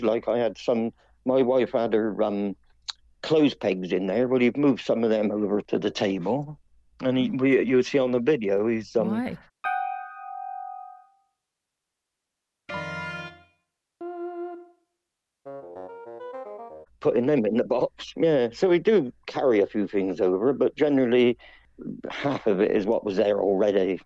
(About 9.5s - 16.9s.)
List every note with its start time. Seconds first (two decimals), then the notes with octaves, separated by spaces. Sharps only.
9.64 F#5 G5 D#6
12.70 F2 D#3 F4 D5 B5 F6
14.01 F4
15.45 C#3
15.62 F2
15.75 F#2
15.88 A#4
16.06 A#2
16.19 B4
16.33 C4
16.45 G#3
16.58 A#3
16.70 D#2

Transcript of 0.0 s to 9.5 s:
Like I had some. My wife had her um clothes pegs in there, but he've moved some of them over to the table, and he we you see on the video he's um Why?